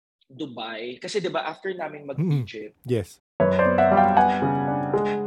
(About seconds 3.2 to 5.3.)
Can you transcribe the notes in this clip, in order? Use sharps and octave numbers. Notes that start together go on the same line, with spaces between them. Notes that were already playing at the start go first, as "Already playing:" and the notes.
F#2 B4 C#5
C5 D5
B3
E5 F#5
G3
F5 G5
B3 F#5 G#5
C#3
D4
G#3